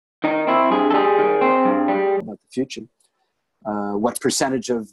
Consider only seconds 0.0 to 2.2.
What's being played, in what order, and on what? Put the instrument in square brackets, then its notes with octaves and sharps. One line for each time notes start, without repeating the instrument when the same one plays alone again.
[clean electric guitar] D#3 D#4
C4 E4
G2 G#4
A4
G3 G#4
D#3
C4
G2
G3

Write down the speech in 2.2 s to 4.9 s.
about the future. Uh, what percentage of